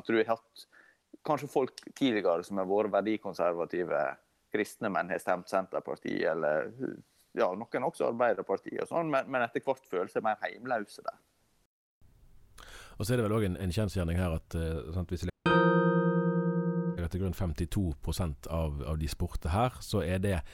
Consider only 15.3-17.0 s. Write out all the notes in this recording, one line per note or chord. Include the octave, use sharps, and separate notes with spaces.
E3 F3 A#4 D#6 G6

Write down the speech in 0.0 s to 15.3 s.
At du har hatt kanskje folk tidligere som har vært verdikonservative kristne, men har stemt Senterpartiet, eller ja, noen også Arbeiderpartiet, og sånn, men, men etter hvert føler seg mer heimløse der. Og så er det vel òg en, en kjensgjerning her at uh, sant, hvis vi